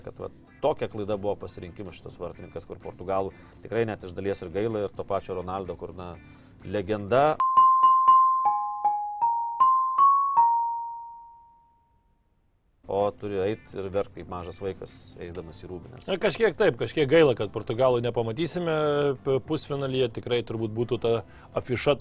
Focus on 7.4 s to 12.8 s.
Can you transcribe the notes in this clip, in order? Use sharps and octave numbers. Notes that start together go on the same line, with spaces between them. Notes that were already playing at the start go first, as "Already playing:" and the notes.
Already playing: C6
C6
C6
C6
G#5
G#5
A#5
C6
C#6
A#5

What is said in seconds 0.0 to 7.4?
kad va, tokia klaida buvo pasirinkimas šitas vartininkas, kur Portugalų tikrai net iš dalies ir gaila ir to pačio Ronaldo, kur, na, legenda,